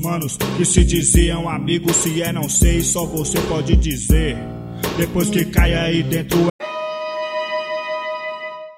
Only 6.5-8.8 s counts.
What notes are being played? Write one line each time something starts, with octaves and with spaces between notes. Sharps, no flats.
D#5 B5